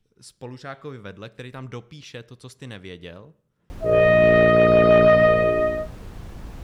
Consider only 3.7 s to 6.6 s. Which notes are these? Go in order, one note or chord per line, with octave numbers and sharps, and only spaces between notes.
A#1 D#5